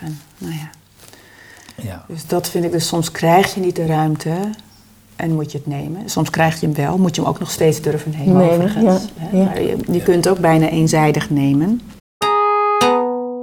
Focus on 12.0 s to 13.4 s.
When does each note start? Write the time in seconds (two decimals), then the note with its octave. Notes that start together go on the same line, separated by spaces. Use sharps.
12.22 G#4 A#5
12.81 B3 A5 A#5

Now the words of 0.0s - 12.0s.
En, nou ja. ja. Dus dat vind ik, dus soms krijg je niet de ruimte en moet je het nemen. Soms krijg je hem wel, moet je hem ook nog steeds durven nemen, nemen overigens. Ja, Maar je, je kunt ook bijna eenzijdig nemen.